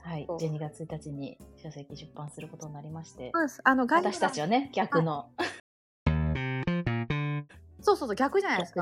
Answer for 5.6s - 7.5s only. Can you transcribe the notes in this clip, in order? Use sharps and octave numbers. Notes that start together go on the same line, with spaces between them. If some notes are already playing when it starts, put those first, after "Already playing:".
D#2
C3
F3
A#2
D3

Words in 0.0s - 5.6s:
はい。そう。12月1日に書籍出版することになりまして。あの私たちはね、逆の、